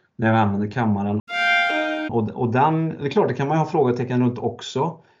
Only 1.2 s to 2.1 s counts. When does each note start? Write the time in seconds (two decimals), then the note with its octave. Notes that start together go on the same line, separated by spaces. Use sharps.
1.31 F5 G5
1.73 D#4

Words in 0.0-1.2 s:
när vi använder kammaren.